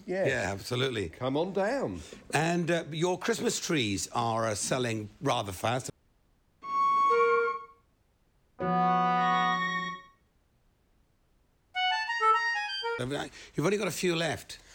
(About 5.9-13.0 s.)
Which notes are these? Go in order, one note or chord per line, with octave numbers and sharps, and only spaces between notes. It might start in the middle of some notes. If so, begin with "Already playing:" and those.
C#6
A#4
F3 B3 F#4 C#5
C#6 A#6
F#5
A5
A#5
A4
A#5
G#5
G6
A#4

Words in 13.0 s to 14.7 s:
You've only got a few left.